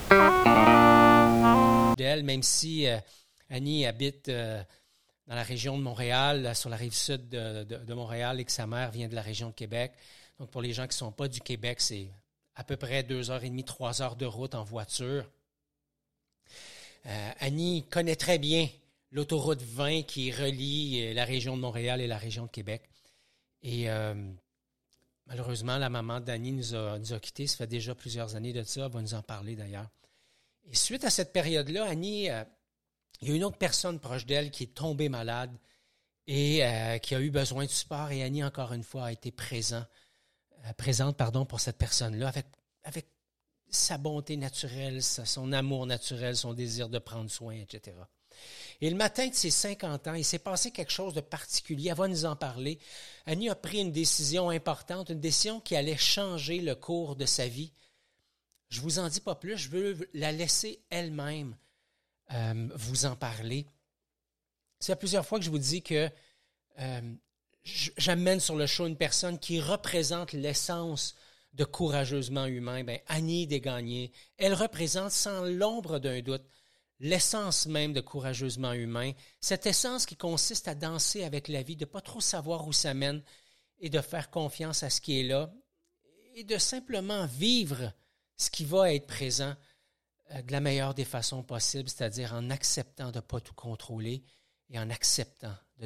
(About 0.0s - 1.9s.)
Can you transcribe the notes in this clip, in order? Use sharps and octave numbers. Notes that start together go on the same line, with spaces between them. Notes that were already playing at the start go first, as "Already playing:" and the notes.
G3 G4
D#4
F#4
A#2 D4
A2 D#4
A#2
D4
A#3
C4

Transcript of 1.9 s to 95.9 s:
d'elle, même si Annie habite dans la région de Montréal, sur la rive sud de, Montréal, et que sa mère vient de la région de Québec. Donc, pour les gens qui ne sont pas du Québec, c'est à peu près deux heures et demie, trois heures de route en voiture. Euh, Annie connaît très bien l'autoroute 20 qui relie euh, la région de Montréal et la région de Québec. Et euh, malheureusement, la maman d'Annie nous a, quittés. Ça fait déjà plusieurs années de ça. Elle va nous en parler d'ailleurs. Et suite à cette période-là, Annie, il y a une autre personne proche d'elle qui est tombée malade et qui a eu besoin de support. Et Annie, encore une fois, a été présent euh, présente pardon, pour cette personne-là avec sa bonté naturelle, son amour naturel, son désir de prendre soin, etc. Et le matin de ses 50 ans, il s'est passé quelque chose de particulier. Elle va nous en parler. Annie a pris une décision importante, une décision qui allait changer le cours de sa vie. Je vous en dis pas plus. Je veux la laisser elle-même euh, vous en parler. C'est plusieurs fois que je vous dis que euh, j'amène sur le show une personne qui représente l'essence de courageusement humain, ben Annie Desgagnés, elle représente sans l'ombre d'un doute l'essence même de courageusement humain, cette essence qui consiste à danser avec la vie, de pas trop savoir où ça mène et de faire confiance à ce qui est là et de simplement vivre ce qui va être présent euh, de la meilleure des façons possibles, c'est-à-dire en acceptant de ne pas tout contrôler et en acceptant de